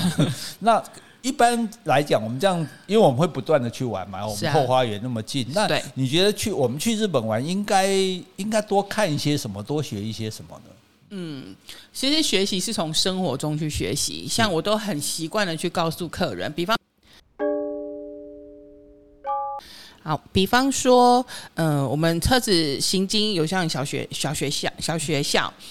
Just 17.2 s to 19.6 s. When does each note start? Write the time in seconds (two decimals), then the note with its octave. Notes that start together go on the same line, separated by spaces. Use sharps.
17.39 D4 G#4 D5
19.24 C#5 G#5 D6